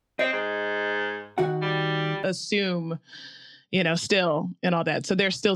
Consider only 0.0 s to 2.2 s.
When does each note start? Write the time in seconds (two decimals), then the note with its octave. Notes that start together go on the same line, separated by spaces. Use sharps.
0.19 C4 D#5
0.33 G#2
1.38 D#3 F#4 F#5
1.62 G3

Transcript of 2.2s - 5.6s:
assume you know, still and all that. So there's still